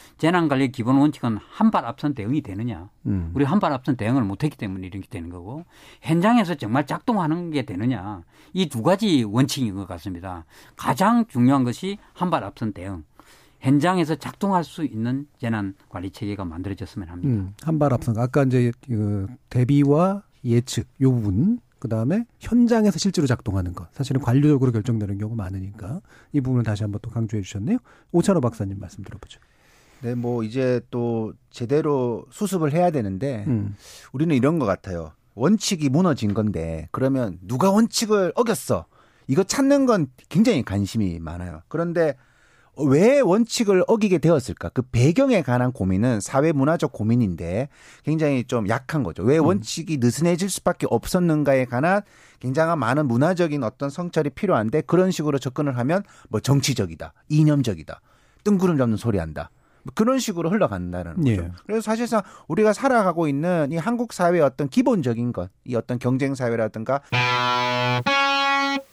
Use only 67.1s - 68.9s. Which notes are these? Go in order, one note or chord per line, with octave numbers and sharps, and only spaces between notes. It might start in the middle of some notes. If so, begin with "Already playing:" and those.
B2
C#4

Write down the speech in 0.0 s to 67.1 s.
재난 관리 기본 원칙은 한 발 앞선 대응이 되느냐. 음. 우리 한 발 앞선 대응을 못했기 때문에 이렇게 되는 거고 현장에서 정말 작동하는 게 되느냐. 이 두 가지 원칙인 것 같습니다. 가장 중요한 것이 한 발 앞선 대응. 현장에서 작동할 수 있는 재난 관리 체계가 만들어졌으면 합니다. 음, 한발 앞선 아까 이제 그 대비와 예측 요 부분 그다음에 현장에서 실제로 작동하는 것 사실은 관료적으로 결정되는 경우가 많으니까 이 부분을 다시 한번 또 강조해 주셨네요. 오찬호 박사님 말씀 들어보죠. 네, 뭐 이제 또 제대로 수습을 해야 되는데 음. 우리는 이런 것 같아요. 원칙이 무너진 건데 그러면 누가 원칙을 어겼어? 이거 찾는 건 굉장히 관심이 많아요. 그런데 왜 원칙을 어기게 되었을까? 그 배경에 관한 고민은 사회 문화적 고민인데 굉장히 좀 약한 거죠. 왜 음. 원칙이 느슨해질 수밖에 없었는가에 관한 굉장한 많은 문화적인 어떤 성찰이 필요한데 그런 식으로 접근을 하면 뭐 정치적이다, 이념적이다, 뜬구름 잡는 소리 한다. 그런 식으로 흘러간다는 거죠. 예. 그래서 사실상 우리가 살아가고 있는 이 한국 사회의 어떤 기본적인 것, 이 어떤 경쟁 사회라든가